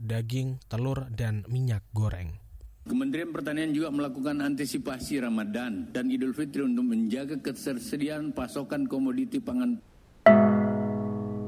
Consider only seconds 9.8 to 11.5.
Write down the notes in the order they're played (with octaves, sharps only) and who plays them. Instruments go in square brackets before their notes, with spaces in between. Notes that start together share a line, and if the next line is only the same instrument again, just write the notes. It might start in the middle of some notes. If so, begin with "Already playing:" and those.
[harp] G#2 B2 G#3 [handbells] E5